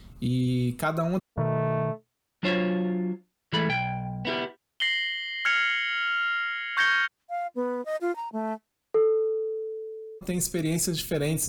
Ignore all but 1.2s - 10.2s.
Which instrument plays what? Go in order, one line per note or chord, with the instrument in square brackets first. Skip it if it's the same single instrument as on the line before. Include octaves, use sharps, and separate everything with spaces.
[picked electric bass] B2 D#3 [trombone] A3
[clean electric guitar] F#3 D4 F4 C5 C#5
E3 G#3 A3 B5
B1 G5
B3 E4 G4
[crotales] A#6 C7 F#7 G7
F6 G#6 C#7 F7
C#6 G6 G#6 A#6 C#7 G7
[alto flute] F5
B3
D#5
F4
A#5
A3
[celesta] A4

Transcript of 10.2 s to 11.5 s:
tem experiências diferentes,